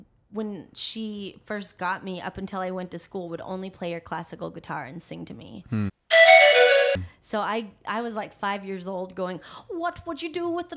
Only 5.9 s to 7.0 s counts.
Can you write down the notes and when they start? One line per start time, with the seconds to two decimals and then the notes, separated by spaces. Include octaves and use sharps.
6.11 E5
6.26 F#5
6.40 D5
6.54 B4
6.68 C#5